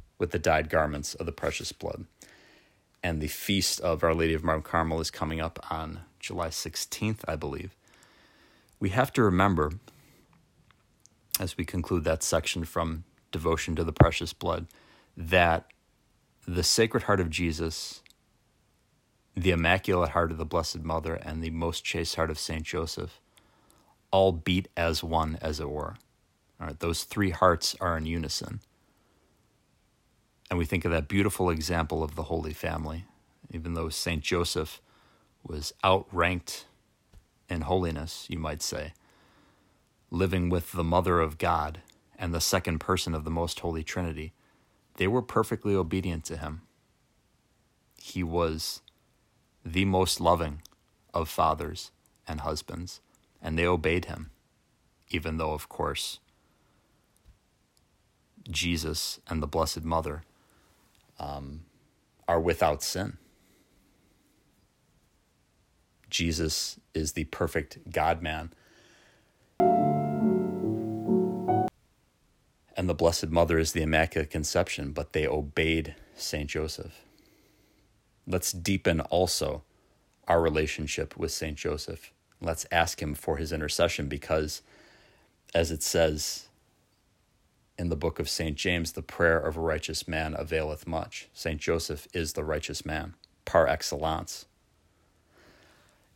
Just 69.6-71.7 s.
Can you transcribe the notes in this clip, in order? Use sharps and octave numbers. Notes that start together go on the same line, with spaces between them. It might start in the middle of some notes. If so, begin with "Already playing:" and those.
Already playing: D3 F#3 A3 E5 F5
D3
F#3 A3
A2
F#3 A3
A2 F#5